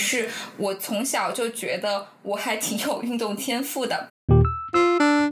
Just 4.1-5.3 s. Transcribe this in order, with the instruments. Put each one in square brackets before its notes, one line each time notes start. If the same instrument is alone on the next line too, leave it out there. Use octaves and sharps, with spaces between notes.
[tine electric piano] D#2 A#2 G4
E6
[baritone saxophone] F4 [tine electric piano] E6
[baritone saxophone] D4